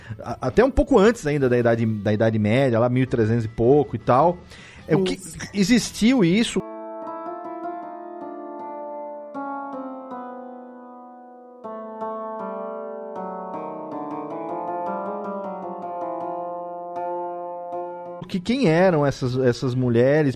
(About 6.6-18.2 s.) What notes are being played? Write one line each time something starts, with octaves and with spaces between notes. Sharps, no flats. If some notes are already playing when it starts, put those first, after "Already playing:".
Already playing: A3 E4
D#4 E4
F4
E4
F4
D#4
D4
D4
C#4
C4
B3
A3
A3
G3
F#3
D#3
D3
D#3
E3
F3
F3
G3
G#3
G3
F#3
F3
F3
E3
F3
F3
F3
F3